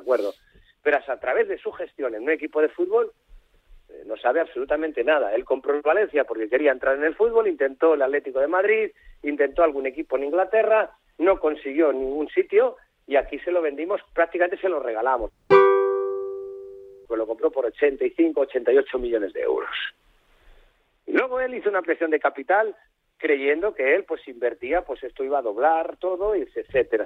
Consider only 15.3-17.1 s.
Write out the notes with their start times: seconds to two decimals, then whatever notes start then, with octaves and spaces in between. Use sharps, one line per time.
15.50 G4 B4 C#6 D6